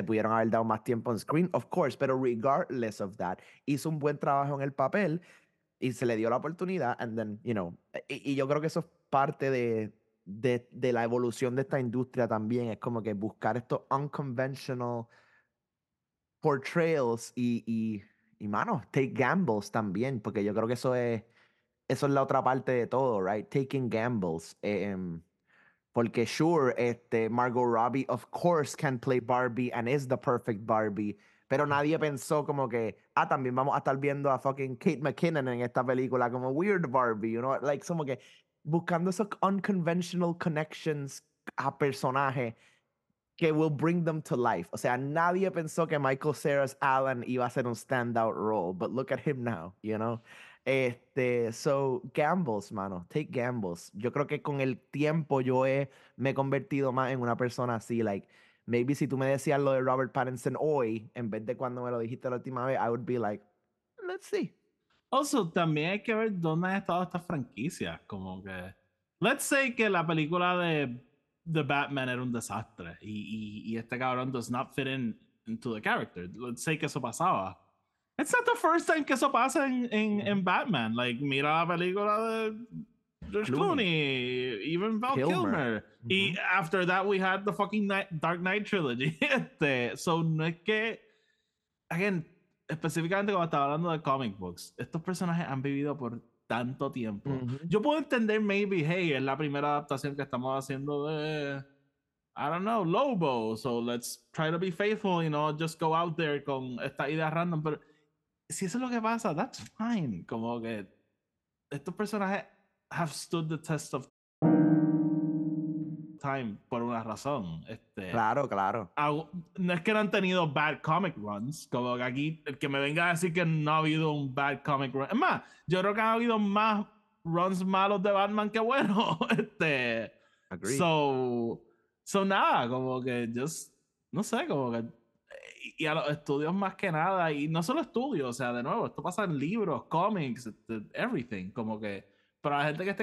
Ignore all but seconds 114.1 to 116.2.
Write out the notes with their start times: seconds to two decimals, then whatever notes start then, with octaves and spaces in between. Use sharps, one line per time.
114.42 D#3 E3 F#3 A#3 D4 D#4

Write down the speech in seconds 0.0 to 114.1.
pudieron haber dado más tiempo en screen, of course. Pero regardless of that, hizo un buen trabajo en el papel y se le dio la oportunidad. And then, you know, y, y yo creo que eso es parte de, de, de la evolución de esta industria también. Es como que buscar estos unconventional portrayals y, y, y mano, take gambles también, porque yo creo que eso es, eso es la otra parte de todo, right? Taking gambles. Em, porque sure, este, Margot Robbie, of course, can play Barbie and is the perfect Barbie. Pero nadie pensó como que, ah, también vamos a estar viendo a fucking Kate McKinnon en esta película como Weird Barbie, you know? Like, como que buscando esos unconventional connections a personajes que will bring them to life. O sea, nadie pensó que Michael Cera's Alan iba a ser un standout role, but look at him now, you know? Este, so, gambles, mano, take gambles. Yo creo que con el tiempo yo he, me he convertido más en una persona así, like, maybe si tú me decías lo de Robert Pattinson hoy, en vez de cuando me lo dijiste la última vez, I would be like, let's see. Also, también hay que ver dónde han estado estas franquicias. Como que. Let's say que la película de The Batman era un desastre y, y, este cabrón does not fit in into the character. Let's say que eso pasaba. It's not the first time que eso pasa en, en, en Batman. Like, mira la película de George Clooney. Clooney, even Val Kilmer. Kilmer. Y after that, we had the fucking Night- Dark Knight trilogy. Este, so, no es que. Again, específicamente cuando estaba hablando de comic books, estos personajes han vivido por tanto tiempo. Ujú. Yo puedo entender, maybe, hey, es la primera adaptación que estamos haciendo de. I don't know, Lobo. So let's try to be faithful, you know, just go out there con esta idea random. Pero si eso es lo que pasa, that's fine. Como que estos personajes have stood the test of